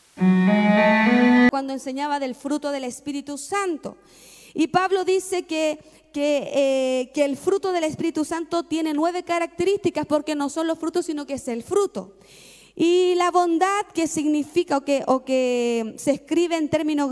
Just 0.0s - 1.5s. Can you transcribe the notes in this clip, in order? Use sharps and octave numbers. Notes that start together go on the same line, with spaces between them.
F#3
G#3
A3
B3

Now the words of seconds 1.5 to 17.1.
cuando enseñaba del fruto del Espíritu Santo. Y Pablo dice que eh, que, el fruto del Espíritu Santo tiene nueve características porque no son los frutos, sino que es el fruto. Y la bondad que significa o que, o que se escribe en términos